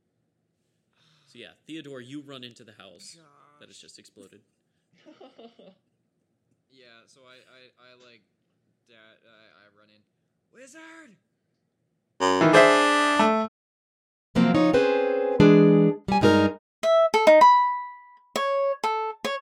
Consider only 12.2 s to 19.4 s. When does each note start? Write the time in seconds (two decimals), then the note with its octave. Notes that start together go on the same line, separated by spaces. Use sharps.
12.21 F#2
12.41 D#3 E3
12.53 D4 G#4 C5 E5
13.19 A3
14.35 C3 F3 F#3 A#3 C4
14.54 C#3 F3 D#4 C#5
14.73 C4 C#4 G#4 B4 C5
15.40 E3 G#3 D4 G#4
16.08 G3 G#5
16.21 G2 G#3 D#4 G4 A#4
16.83 E5
17.14 A4
17.27 D#4
17.41 B5
18.36 C#5
18.84 A4
19.24 C#5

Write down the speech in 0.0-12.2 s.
So yeah, Theodore, you run into the house that has just exploded. Yeah, so I, I, I like, that, I, I run in. Wizard!